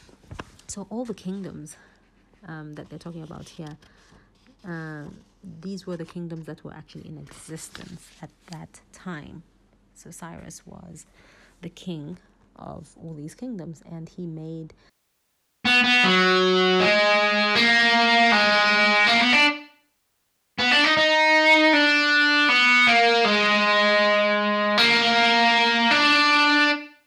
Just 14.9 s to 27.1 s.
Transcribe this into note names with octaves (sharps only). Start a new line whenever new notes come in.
B3
B3
F#3
G#3
A#3
G#3
A#3
B3
D4
B3
D4
D#4
D#4
D4
B3
A#3
G#3
A#3
D4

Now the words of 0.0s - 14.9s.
So, all the kingdoms um, that they're talking about here, uh, these were the kingdoms that were actually in existence at that time. So, Cyrus was the king of all these kingdoms, and he made